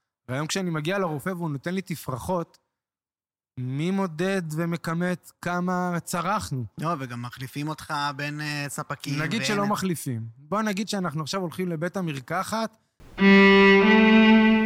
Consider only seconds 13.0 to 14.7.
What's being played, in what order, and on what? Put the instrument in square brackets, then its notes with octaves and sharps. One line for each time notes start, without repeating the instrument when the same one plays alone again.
[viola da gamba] G3
A3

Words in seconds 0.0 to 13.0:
והיום כשאני מגיע לרופא והוא נותן לי תפרחות, מי מודד ומכמת כמה צרכנו? לא, וגם מחליפים אותך בין uh, ספקים. נגיד בין... שלא מחליפים. בוא נגיד שאנחנו עכשיו הולכים לבית המרקחת,